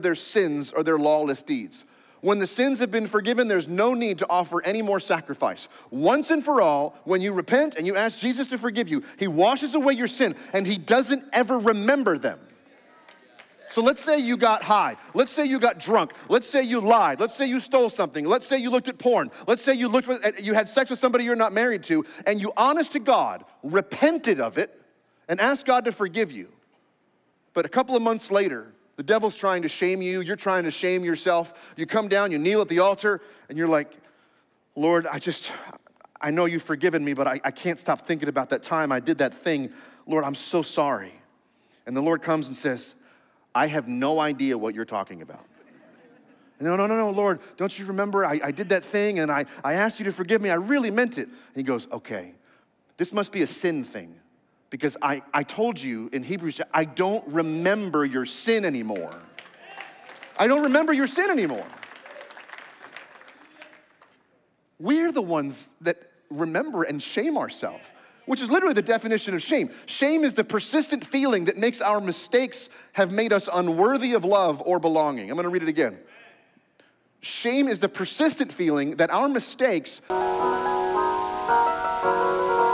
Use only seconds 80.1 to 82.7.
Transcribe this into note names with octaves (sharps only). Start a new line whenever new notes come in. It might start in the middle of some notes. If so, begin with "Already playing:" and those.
Already playing: F#3 A#3 E4 D#5 F#5
G#5
F#3 B3 E4 G#5
F#5
G#5
G#3 D#4
A#3 D#4 F#5
E5
E5
F#3 A#3 E4 C#5
B4
B4
A#4
A#3 E4 B4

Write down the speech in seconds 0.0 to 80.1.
their sins or their lawless deeds. When the sins have been forgiven, there's no need to offer any more sacrifice. Once and for all, when you repent and you ask Jesus to forgive you, He washes away your sin and He doesn't ever remember them. So let's say you got high. Let's say you got drunk. Let's say you lied. Let's say you stole something. Let's say you looked at porn. Let's say you looked with, you had sex with somebody you're not married to and you honest to God repented of it and asked God to forgive you. But a couple of months later, the devil's trying to shame you, you're trying to shame yourself. You come down, you kneel at the altar and you're like, "Lord, I just I know you've forgiven me, but I, I can't stop thinking about that time I did that thing. Lord, I'm so sorry." And the Lord comes and says, I have no idea what you're talking about. No, no, no, no, Lord, don't you remember? I, I did that thing and I, I asked you to forgive me. I really meant it. And he goes, Okay, this must be a sin thing because I, I told you in Hebrews, I don't remember your sin anymore. I don't remember your sin anymore. We're the ones that remember and shame ourselves which is literally the definition of shame. Shame is the persistent feeling that makes our mistakes have made us unworthy of love or belonging. I'm gonna read it again. Shame is the persistent feeling that our mistakes